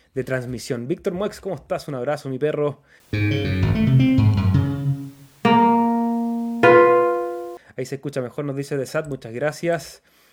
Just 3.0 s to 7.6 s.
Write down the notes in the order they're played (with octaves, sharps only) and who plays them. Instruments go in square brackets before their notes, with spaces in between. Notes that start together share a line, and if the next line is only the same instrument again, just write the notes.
[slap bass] G#2
C#3
F#2
G#1
A3
C3
C4
G#2
F#2
C#3
[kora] A#3
F4 B4